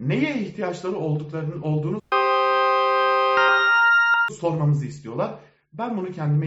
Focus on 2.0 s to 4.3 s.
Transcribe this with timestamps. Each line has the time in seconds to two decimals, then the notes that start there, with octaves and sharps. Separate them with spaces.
2.12 G4 C5 D#6
3.37 A#5 F6